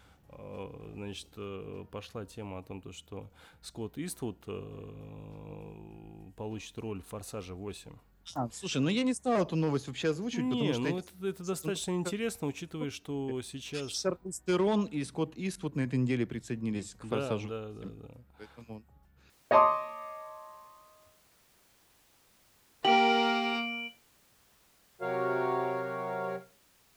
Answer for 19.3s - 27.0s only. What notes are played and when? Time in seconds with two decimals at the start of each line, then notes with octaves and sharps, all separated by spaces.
19.51 C#5 D#5 A5 C6 D6 D#6
22.85 A#3 G4 A#4 D7 F#7
25.01 C3 F#3 F#4 A#4 C#5 F5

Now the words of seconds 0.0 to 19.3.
э, значит, пошла тема о том, что Скотт Иствуд получит роль в «Форсаже 8». А, слушай, ну я не стал эту новость вообще озвучивать, не, потому что... ну это, это достаточно ну, интересно, учитывая, что сейчас... Шарлиз Терон и Скотт Иствуд на этой неделе присоединились к «Форсажу». Да, да, да. да. Поэтому...